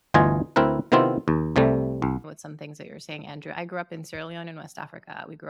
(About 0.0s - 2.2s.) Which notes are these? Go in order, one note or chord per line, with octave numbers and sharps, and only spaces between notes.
G1 D2 E3 F4 D#5 G#5
D2 C4 E4 A#4 B4
C3 D#3 B3 C4 E4 F4
D#2
C2 C3 G3 A3
C2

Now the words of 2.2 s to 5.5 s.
with some things that you're saying, Andrew. I grew up in Sierra Leone in West Africa. We grew